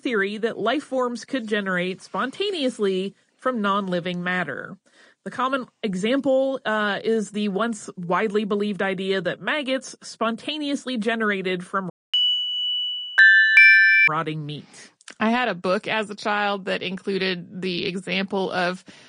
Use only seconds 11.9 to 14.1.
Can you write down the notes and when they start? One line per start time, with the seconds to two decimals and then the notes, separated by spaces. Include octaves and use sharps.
12.14 F#7
13.18 G6 A6
13.57 D7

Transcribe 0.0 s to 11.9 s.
theory that life forms could generate spontaneously from non-living matter. The common example uh, is the once widely believed idea that maggots spontaneously generated from